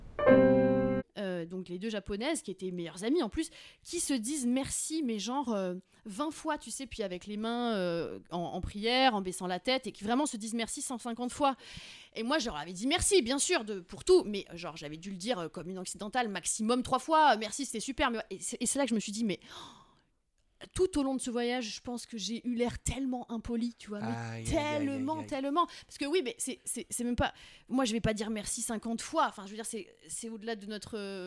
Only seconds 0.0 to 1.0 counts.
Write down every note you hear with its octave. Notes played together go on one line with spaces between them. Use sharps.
D5
B2 G3 C4 C5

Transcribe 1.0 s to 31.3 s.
euh, donc les deux japonaises, qui étaient meilleures amies en plus, qui se disent merci, mais genre euh, 20 fois, tu sais, puis avec les mains euh, en, prière, en baissant la tête, et qui vraiment se disent merci 150 fois. Et moi, je leur avais dit merci, bien sûr, de, pour tout, mais euh, genre, j'avais dû le dire euh, comme une occidentale, maximum trois fois, merci, c'était super. Mais, et c'est et c'est là que je me suis dit, mais oh, tout au long de ce voyage, je pense que j'ai eu l'air tellement impoli, tu vois, mais Aïe, tellement, aïe, aïe. tellement. Parce que oui, mais c'est- même pas. Moi, je vais pas dire merci 50 fois. Enfin, je veux dire, c'est c'est au-delà de notre.